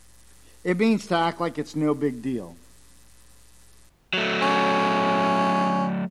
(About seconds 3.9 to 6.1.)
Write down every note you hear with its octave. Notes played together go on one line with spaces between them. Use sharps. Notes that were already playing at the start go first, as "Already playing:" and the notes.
F#3 A3
C#4